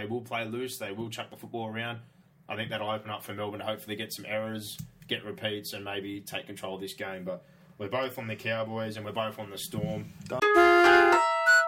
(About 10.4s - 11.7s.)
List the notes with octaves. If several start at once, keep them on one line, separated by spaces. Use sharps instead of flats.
G#4
F4
G4 G#4 F#6
E5 A#5
F#6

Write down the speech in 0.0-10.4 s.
will play loose, they will chuck the football around. I think that'll open up for Melbourne to hopefully get some errors, get repeats, and maybe take control of this game. But we're both on the Cowboys and we're both on the Storm. Done.